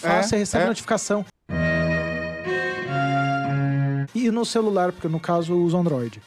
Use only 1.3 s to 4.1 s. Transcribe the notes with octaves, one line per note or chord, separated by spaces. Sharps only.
E2 D#5
F#4 C5
C#3 F5
C#3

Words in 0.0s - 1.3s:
fácil, É, você recebe é. notificação.